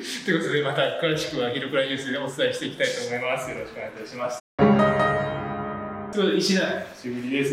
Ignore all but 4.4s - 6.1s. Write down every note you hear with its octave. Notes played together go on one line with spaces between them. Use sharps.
C#2 C#3 G3 C#5
D#5
D#5